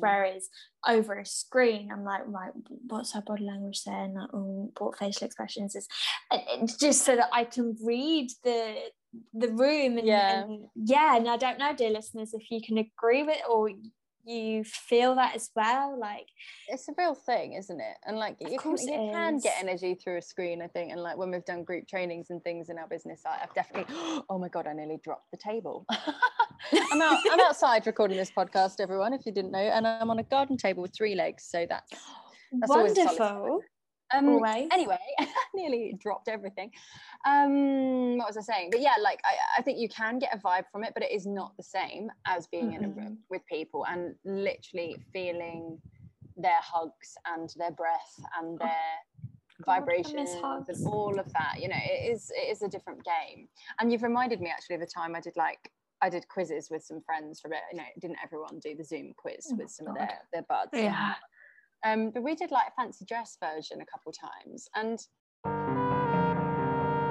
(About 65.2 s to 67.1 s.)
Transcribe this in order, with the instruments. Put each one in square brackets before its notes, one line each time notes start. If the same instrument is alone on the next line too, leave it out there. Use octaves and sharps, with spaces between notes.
[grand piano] G1 [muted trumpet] A#4
[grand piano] C3
[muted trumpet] B4
[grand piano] G1
[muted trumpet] A#4
[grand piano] F2
[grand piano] G1 [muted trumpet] A#4
[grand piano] C3
G1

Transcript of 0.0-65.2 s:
Mm. Whereas over a screen, I'm like, right, what's her body language saying? Like, oh, what facial expressions is, and just so that I can read the the room and yeah. and yeah. And I don't know, dear listeners, if you can agree with or you feel that as well like it's a real thing isn't it? And like you, can, you can get energy through a screen i think and like when we've done group trainings and things in our business i've definitely oh my god i nearly dropped the table. I'm, out, I'm outside recording this podcast everyone if you didn't know and i'm on a garden table with three legs so that's, that's wonderful um, anyway, nearly dropped everything. Um, what was I saying? But yeah, like I, I think you can get a vibe from it, but it is not the same as being mm-hmm. in a room with people and literally feeling their hugs and their breath and oh, their oh, vibrations and all of that. You know, it is it is a different game. And you've reminded me actually of the time I did like I did quizzes with some friends for it. You know, didn't everyone do the Zoom quiz oh with some God. of their their buds? Yeah. Um, but we did like a fancy dress version a couple times, and